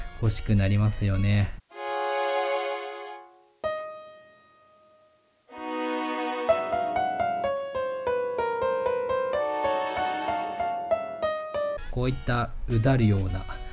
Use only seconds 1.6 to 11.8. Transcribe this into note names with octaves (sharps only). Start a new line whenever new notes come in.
F4 G#4 C#5 F#5
D#5
B3 D#4 F#4
E5
F5
F#5
F5
C#5
C5
B4
A#4
C5
B4
C5
D#4 F#4 A4 D5
C#5
F#5
F5
F5
E5
D#5
D5